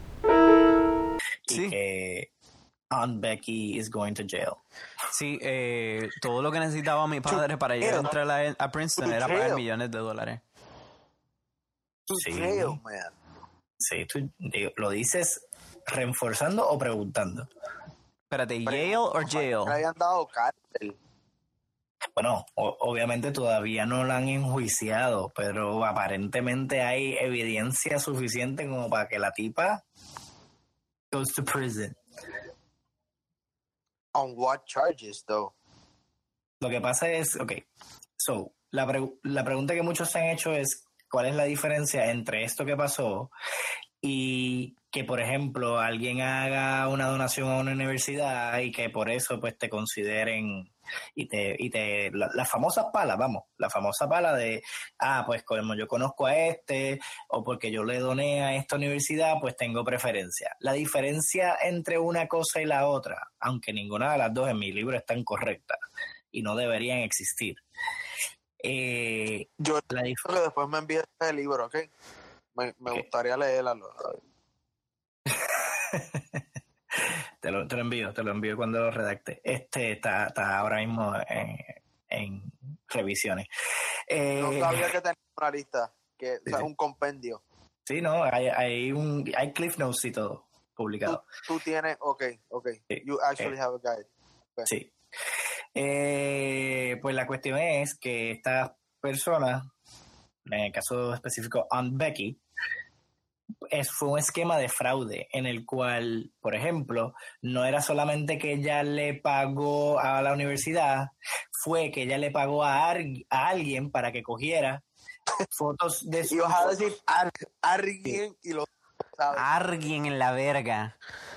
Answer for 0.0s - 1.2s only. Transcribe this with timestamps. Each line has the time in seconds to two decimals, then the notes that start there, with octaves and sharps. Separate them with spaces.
0.24 A4
0.28 E4 A#4
0.48 A4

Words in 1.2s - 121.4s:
Y Sí. que Aunt Becky is going to jail. Sí, eh, todo lo que necesitaba mi padre para llegar a jail. entrar a, a Princeton To era pagar jail. millones de dólares. To Sí. jail, man. Sí, tú digo, lo dices reforzando o preguntando. Espérate, ¿Yale o jail? Le habían dado cárcel. Bueno, o- obviamente todavía no la han enjuiciado, pero aparentemente hay evidencia suficiente como para que la tipa goes to prison. On what charges, though? Lo que pasa es, ok, so, la, pre- la pregunta que muchos se han hecho es, ¿cuál es la diferencia entre esto que pasó y que por ejemplo alguien haga una donación a una universidad y que por eso pues te consideren y te, y te, la, las famosas palas, vamos, la famosa pala de, ah, pues como yo conozco a este o porque yo le doné a esta universidad, pues tengo preferencia. La diferencia entre una cosa y la otra, aunque ninguna de las dos en mi libro está incorrecta y no deberían existir. Eh, Yo la después me envíes el libro, ¿ok? Me, me gustaría leerlo. Te, lo, te lo envío, te lo envío cuando lo redacte. Este está, está ahora mismo en, en revisiones. Eh, No sabía que tenía una lista, que, o sea, Sí. un compendio. Sí, no, hay, hay, un, hay cliff notes y todo publicado. tú tienes, ok, ok. Sí. You actually Eh. have a guide. Sí. Eh, pues la cuestión es que esta persona, en el caso específico Aunt Becky, es, fue un esquema de fraude en el cual, por ejemplo, no era solamente que ella le pagó a la universidad, fue que ella le pagó a, ar- a alguien para que cogiera fotos de su Y vas a decir ar, alguien y lo sabes. Alguien en la verga.